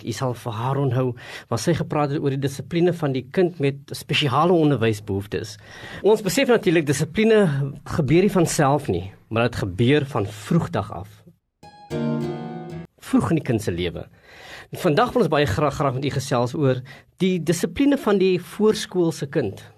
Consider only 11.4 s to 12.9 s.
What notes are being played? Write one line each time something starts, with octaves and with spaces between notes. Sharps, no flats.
G#5
D3 A#3 D4 D#4 F4 A#4
E3 F3 F#4
E2 E3